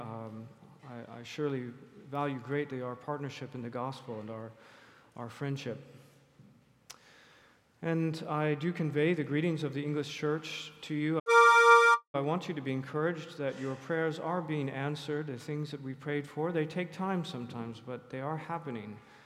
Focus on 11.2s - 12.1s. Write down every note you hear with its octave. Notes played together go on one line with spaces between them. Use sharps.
A#4 D6